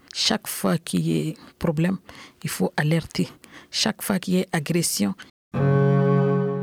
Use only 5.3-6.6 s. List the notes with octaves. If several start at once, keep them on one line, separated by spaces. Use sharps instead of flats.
C#3 F#3